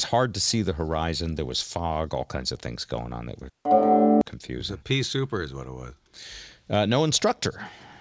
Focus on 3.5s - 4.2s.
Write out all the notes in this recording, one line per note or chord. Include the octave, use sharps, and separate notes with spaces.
D3
A2
C3
D3